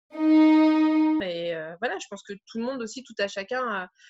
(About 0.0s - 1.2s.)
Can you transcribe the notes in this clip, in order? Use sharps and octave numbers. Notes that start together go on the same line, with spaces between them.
D#4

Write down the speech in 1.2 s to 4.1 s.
Et voilà, je pense que tout le monde aussi, tout à chacun a,